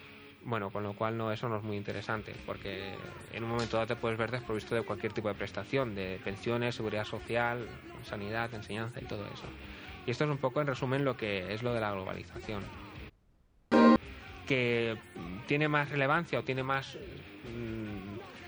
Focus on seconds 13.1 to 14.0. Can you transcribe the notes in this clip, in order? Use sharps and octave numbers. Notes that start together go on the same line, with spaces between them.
A#3 D#4 G4 A#4 C5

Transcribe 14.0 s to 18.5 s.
Que tiene más relevancia o tiene más mm,